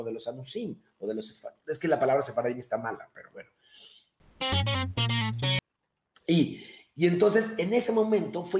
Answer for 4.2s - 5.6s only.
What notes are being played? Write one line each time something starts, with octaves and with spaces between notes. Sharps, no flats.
C4
F#2 C#4
A2 C#4
F#2 C4
A#2 A#3
A#3
A2 A3
A#2
C3 F#3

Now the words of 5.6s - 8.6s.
Y, y entonces, en ese momento fue